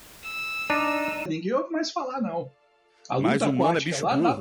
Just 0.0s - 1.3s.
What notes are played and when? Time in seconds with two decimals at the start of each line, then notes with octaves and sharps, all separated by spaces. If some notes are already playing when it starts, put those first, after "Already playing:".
0.23 E6
0.70 D4 D#4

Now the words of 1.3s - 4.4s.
Ninguém ouve mais falar, não. A luta Mas humano é bicho lá dá burro.